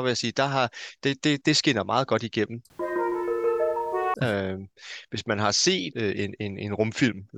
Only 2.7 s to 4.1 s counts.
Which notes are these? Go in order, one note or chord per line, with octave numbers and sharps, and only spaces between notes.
F4 C5 D#5
F4 A#4
F4 A4
A#4
A#4
D#5
A#5
F#4 A4